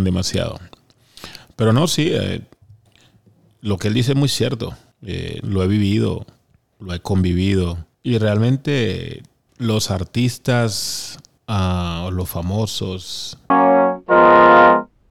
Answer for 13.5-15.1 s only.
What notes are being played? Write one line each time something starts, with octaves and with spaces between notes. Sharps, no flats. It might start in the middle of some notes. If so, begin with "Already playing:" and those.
Already playing: F#3 A#3 C#4
F3 G#3 B3 F4 A#4